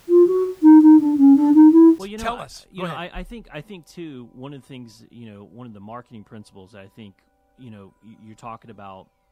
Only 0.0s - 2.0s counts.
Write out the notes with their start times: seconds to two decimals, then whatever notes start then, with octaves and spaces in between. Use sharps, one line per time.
0.09 F4
0.27 F#4
0.62 D#4
0.82 D#4
1.00 D4
1.17 C#4
1.36 D4
1.54 D#4
1.72 E4